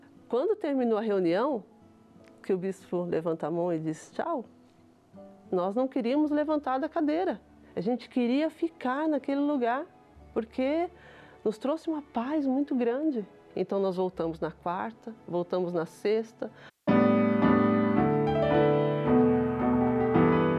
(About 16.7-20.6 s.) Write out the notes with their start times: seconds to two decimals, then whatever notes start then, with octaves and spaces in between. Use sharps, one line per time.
16.87 A2 G3 B3 D4 D5
17.42 A2 G3 B3 D4
17.96 D3 A3 E4
18.27 G5
18.35 E5
18.42 D5
18.50 D3 A3 E4 B4
19.05 E2 B2 A3
19.59 E2 B2 A3 A4
19.73 A4
19.81 G4
19.87 A4
20.00 G4
20.14 G2 E3 B3 E4 A4
20.32 B4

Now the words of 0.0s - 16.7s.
Quando terminou a reunião, que o bispo levanta a mão e diz tchau, nós não queríamos levantar da cadeira. A gente queria ficar naquele lugar, porque nos trouxe uma paz muito grande. Então nós voltamos na quarta, voltamos na sexta,